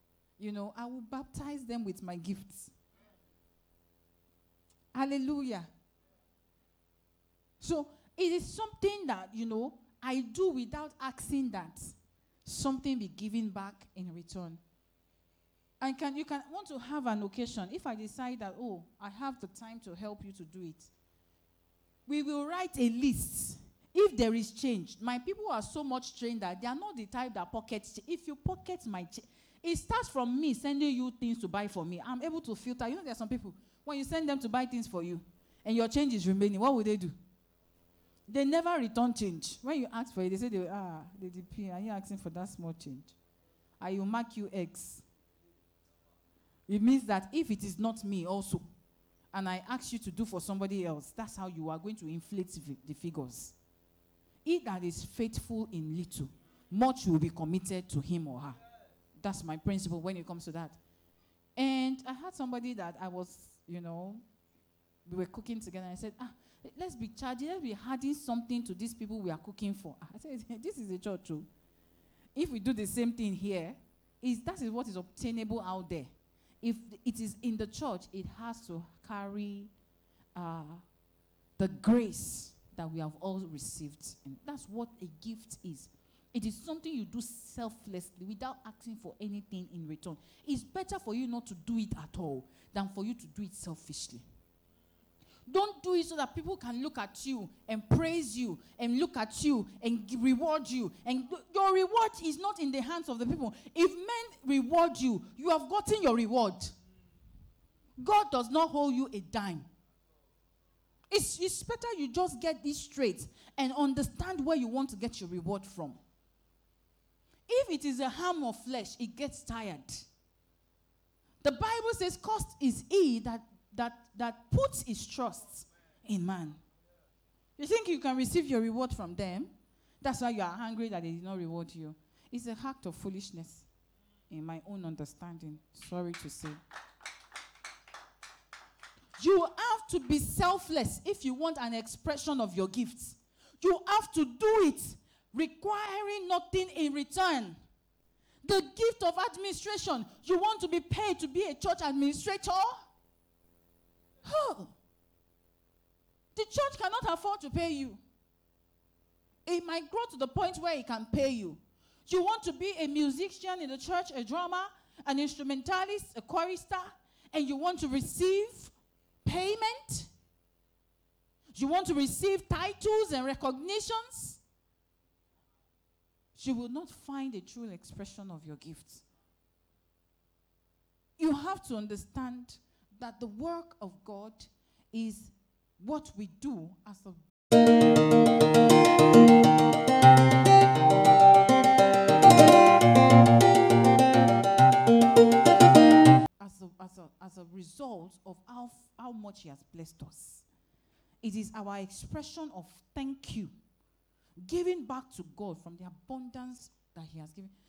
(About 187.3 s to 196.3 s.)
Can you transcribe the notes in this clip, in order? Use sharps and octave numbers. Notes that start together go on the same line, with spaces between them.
A#3 D#4
A#3
D#3
D#3
A#3
D#3
D#3
A#3
D#3 F4
D#3
D#3
A#3
D#3
D#3
A#3
D#3
C4
C3
C4
C3
C4 G4
C3
D#3
G3
C3 G4
G3
G3
C4
C4
G3
C4
D#3
A#2 G4
F4
G3 D#4
G3 F4
A#2
A#2
C4
A#2
A#2
A#2 G4
A#2
A#2
C4
C4
A#2
G3
G3
C3
C3
A#3
C3
A#3 A#4
C3
G3 F4
C3 F4
A#3 D#4
C3
C3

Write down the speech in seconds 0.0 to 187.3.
you know, I will baptize them with my gifts. Hallelujah. So it is something that, you know, I do without asking that something be given back in return. And can you can want to have an occasion. If I decide that, oh, I have the time to help you to do it, we will write a list. If there is change, my people are so much trained that they are not the type that pocket. If you pocket my, ch- it starts from me sending you things to buy for me. I'm able to filter. You know, there are some people when you send them to buy things for you, and your change is remaining. What will they do? They never return change. When you ask for it, they say, they, ah, the DP, are you asking for that small change? I will mark you X. It means that if it is not me also, and I ask you to do for somebody else, that's how you are going to inflate the figures. He that is faithful in little, much will be committed to him or her. That's my principle when it comes to that. And I had somebody that I was, you know, we were cooking together. I said, ah, let's be charging, let's be adding something to these people we are cooking for. I said, this is a church. Too. Oh. If we do the same thing here, is that is what is obtainable out there. If it is in the church, it has to carry uh, the grace that we have all received. And that's what a gift is. It is something you do selflessly without asking for anything in return. It's better for you not to do it at all than for you to do it selfishly. Don't do it so that people can look at you and praise you and look at you and reward you. And your reward is not in the hands of the people. If men reward you, you have gotten your reward. God does not hold you a dime. It's, it's better you just get this straight and understand where you want to get your reward from. If it is a harm of flesh, it gets tired. The Bible says, Cost is he that that, that puts his trust in man. You think you can receive your reward from them? That's why you are angry that they did not reward you. It's a act of foolishness, in my own understanding. Sorry to say. You have to be selfless if you want an expression of your gifts. You have to do it requiring nothing in return. The gift of administration, you want to be paid to be a church administrator? Oh, the church cannot afford to pay you. It might grow to the point where it can pay you. You want to be a musician in the church, a drummer, an instrumentalist, a chorister, and you want to receive payment? You want to receive titles and recognitions? You will not find a true expression of your gifts. You have to understand that the work of God is what we do as a,